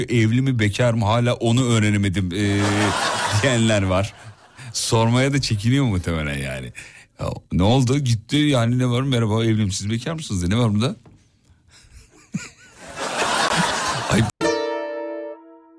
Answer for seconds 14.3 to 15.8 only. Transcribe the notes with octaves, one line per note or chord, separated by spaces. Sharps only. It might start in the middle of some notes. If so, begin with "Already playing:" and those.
E4 A4 A#4 D5